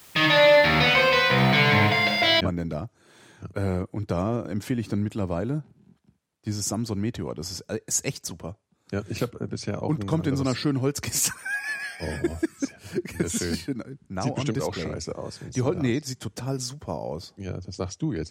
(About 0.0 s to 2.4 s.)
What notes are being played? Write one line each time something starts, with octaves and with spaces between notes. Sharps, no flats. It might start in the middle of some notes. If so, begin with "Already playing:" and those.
D#3
D4
D#2
B3
C5
B4
C2
D3
G#2
F5
F5
E4